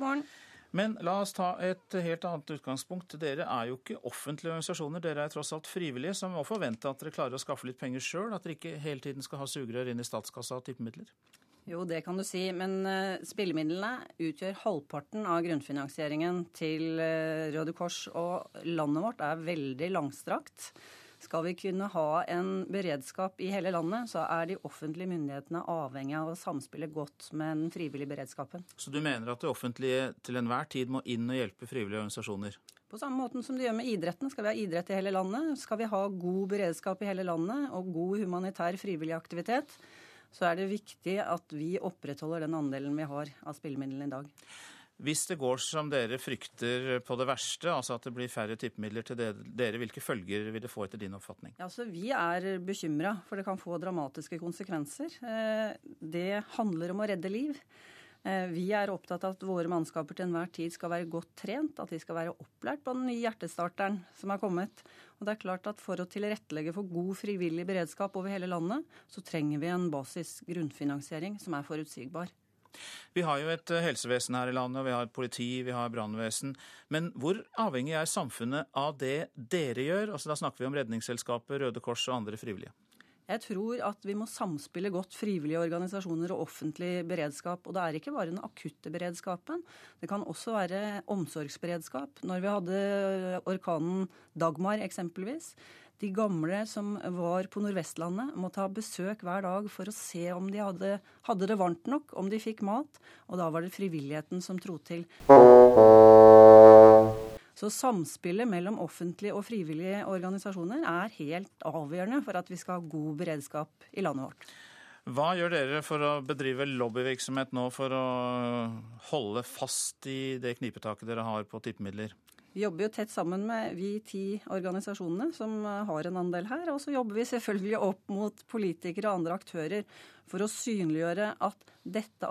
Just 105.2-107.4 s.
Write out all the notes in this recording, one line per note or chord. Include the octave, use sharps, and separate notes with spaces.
C#3
B2
A2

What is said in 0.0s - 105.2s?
morgen. Men la oss ta et helt annet utgangspunkt. Dere er jo ikke offentlige organisasjoner, dere er tross alt frivillige, som må forvente at dere klarer å skaffe litt penger sjøl, at dere ikke hele tiden skal ha sugerør inn i statskassa av tippemidler? Jo, det kan du si, men uh, spillemidlene utgjør halvparten av grunnfinansieringen til uh, Røde Kors, og landet vårt er veldig langstrakt. Skal vi kunne ha en beredskap i hele landet, så er de offentlige myndighetene avhengig av å samspille godt med den frivillige beredskapen. Så du mener at det offentlige til enhver tid må inn og hjelpe frivillige organisasjoner? På samme måten som de gjør med idretten. Skal vi ha idrett i hele landet, skal vi ha god beredskap i hele landet og god humanitær frivillig aktivitet, så er det viktig at vi opprettholder den andelen vi har av spillemidlene i dag. Hvis det går som dere frykter på det verste, altså at det blir færre tippemidler til dere, hvilke følger vil det få etter din oppfatning? Altså, vi er bekymra, for det kan få dramatiske konsekvenser. Eh, det handler om å redde liv. Eh, vi er opptatt av at våre mannskaper til enhver tid skal være godt trent, at de skal være opplært på den nye hjertestarteren som er kommet. Og det er klart at For å tilrettelegge for god frivillig beredskap over hele landet, så trenger vi en basis grunnfinansiering som er forutsigbar. Vi har jo et eh, helsevesen her i landet, vi har et politi, vi har brannvesen. Men hvor avhengig er samfunnet av det dere gjør? Altså, da snakker vi om Redningsselskapet, Røde Kors og andre frivillige. Jeg tror at vi må samspille godt frivillige organisasjoner og offentlig beredskap. Og det er ikke bare den akutte beredskapen. Det kan også være omsorgsberedskap. Når vi hadde orkanen Dagmar eksempelvis, de gamle som var på Nordvestlandet, måtte ha besøk hver dag for å se om de hadde, hadde, det varmt nok, om de fikk mat. Og da var det frivilligheten som tro til.